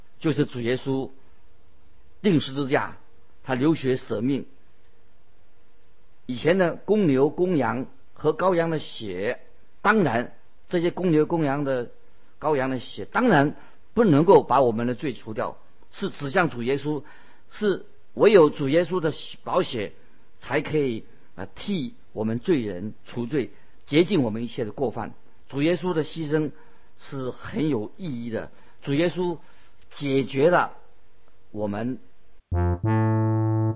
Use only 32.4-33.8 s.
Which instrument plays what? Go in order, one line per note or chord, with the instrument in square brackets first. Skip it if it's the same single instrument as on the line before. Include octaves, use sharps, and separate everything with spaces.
[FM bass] F2
A2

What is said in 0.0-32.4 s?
就是主耶稣定十字架，他流血舍命。以前的公牛、公羊和羔羊的血，当然这些公牛、公羊的羔羊的血，当然。不能够把我们的罪除掉，是指向主耶稣，是唯有主耶稣的保险才可以啊替我们罪人除罪，洁净我们一切的过犯。主耶稣的牺牲是很有意义的。主耶稣解决了我们